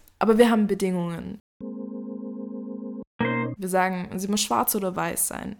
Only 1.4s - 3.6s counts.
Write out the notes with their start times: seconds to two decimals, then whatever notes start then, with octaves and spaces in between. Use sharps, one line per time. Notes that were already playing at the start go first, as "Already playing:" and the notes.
1.61 G#3 A#3 C4
3.21 B2 A#3 C#4 D#4 C5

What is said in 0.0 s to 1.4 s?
aber wir haben Bedingungen.